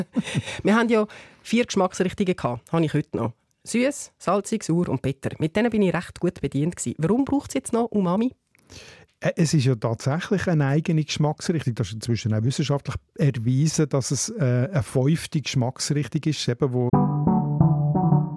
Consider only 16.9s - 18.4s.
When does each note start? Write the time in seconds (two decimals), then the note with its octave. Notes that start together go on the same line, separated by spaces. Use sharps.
16.93 D3 G3 B3
17.27 D3 F#3 A3
17.60 D3 E3
17.95 D3 F#3
18.03 E3
18.12 D3 F#3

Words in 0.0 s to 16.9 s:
Wir haben ja vier Geschmacksrichtungen gehabt, habe ich heute noch. Süß, salzig, sauer und bitter. Mit denen bin ich recht gut bedient. Gewesen. Warum braucht es jetzt noch Umami? Äh, es ist ja tatsächlich eine eigene Geschmacksrichtung. Das ist inzwischen auch wissenschaftlich erwiesen, dass es äh, eine fünfte Geschmacksrichtung ist, eben, wo